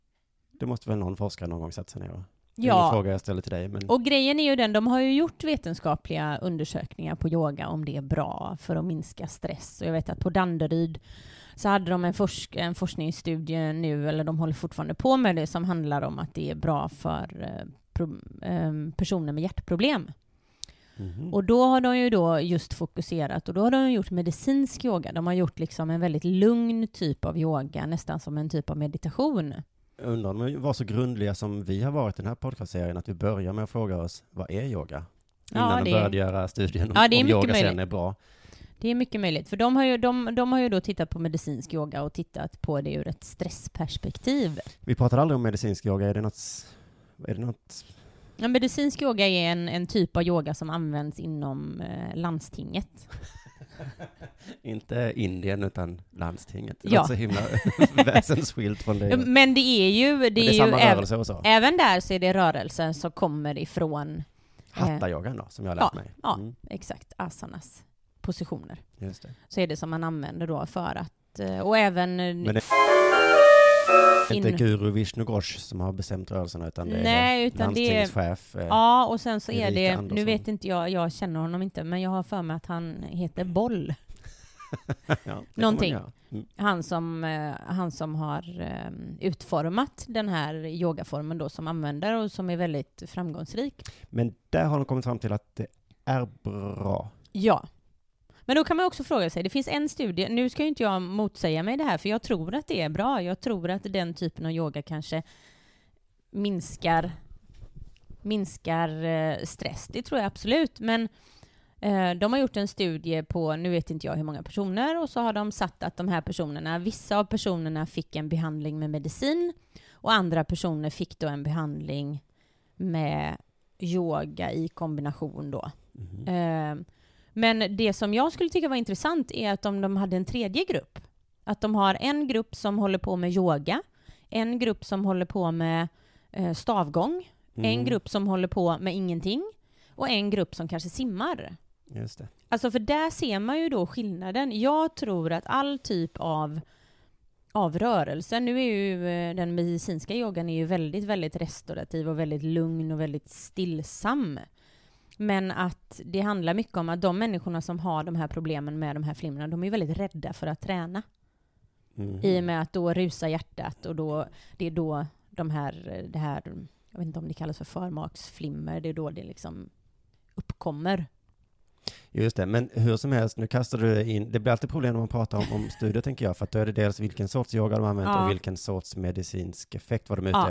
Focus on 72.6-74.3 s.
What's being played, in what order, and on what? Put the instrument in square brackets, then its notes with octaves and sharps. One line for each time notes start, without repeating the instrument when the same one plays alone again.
[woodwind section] C#3 E4 G#5 C6
A2 G#3 F#4 D5
E2 G5 F6
D5 D#5
A#2 F#3 A#3 D#6 E6